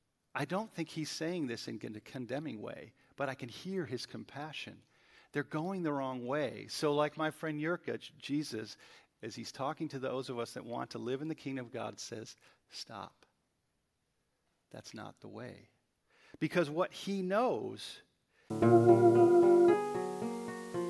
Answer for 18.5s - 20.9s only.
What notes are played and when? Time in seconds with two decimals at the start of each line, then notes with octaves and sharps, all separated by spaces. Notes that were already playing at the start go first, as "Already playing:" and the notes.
Already playing: A2 D3 F#3
18.62 A#2 F4
18.89 G3
19.15 B3
19.42 G3
19.68 G#4
19.95 F#3
20.22 A#3
20.48 F#4
20.74 F3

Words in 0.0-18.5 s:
I don't think he's saying this in a condemning way, but I can hear his compassion. They're going the wrong way. So, like my friend Yurka, Jesus as he's talking to those of us that want to live in the kingdom of God, says, Stop. That's not the way. Because what he knows